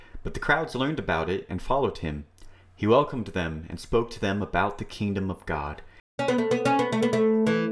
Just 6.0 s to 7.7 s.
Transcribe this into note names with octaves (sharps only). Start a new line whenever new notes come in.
C#4
B3
A3
B3
C#4
B3
A3
B3
A3
E3